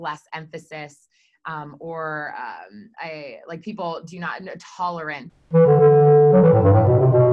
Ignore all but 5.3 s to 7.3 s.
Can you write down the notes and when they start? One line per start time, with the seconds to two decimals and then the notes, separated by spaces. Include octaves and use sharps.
5.53 E3
5.66 D3
5.79 D3
6.32 F#3
6.43 E3
6.52 A2
6.63 G2
6.72 A2
6.86 B2
6.99 C3
7.12 B2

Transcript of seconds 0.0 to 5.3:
less emphasis um, or um, I like people do not tolerant.